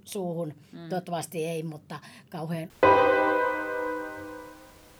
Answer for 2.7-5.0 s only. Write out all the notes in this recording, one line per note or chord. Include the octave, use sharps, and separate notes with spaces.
D#4 G4 B4 C5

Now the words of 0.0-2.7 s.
suuhun, mm. toivottavasti ei, mutta kauhean